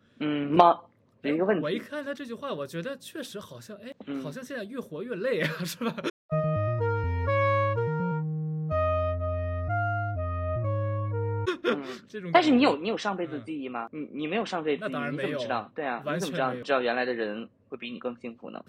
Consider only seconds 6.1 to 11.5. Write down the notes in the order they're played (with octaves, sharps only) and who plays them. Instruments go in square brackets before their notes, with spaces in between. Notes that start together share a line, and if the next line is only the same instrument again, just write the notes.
[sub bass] D#3 [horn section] D#5
[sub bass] D#3
G#2
A#2
[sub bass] G#2 [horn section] A#4
[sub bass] F2
[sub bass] G#2 [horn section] C#5
[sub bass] A#2 [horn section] A#4
[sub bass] D#3
F3
D#3
[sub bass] F2 [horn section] D#5
[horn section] D#5
[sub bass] G#2 [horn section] F5
[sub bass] F2 [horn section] D#5
[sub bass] A#2
[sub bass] G#2 [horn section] C#5
[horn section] A#4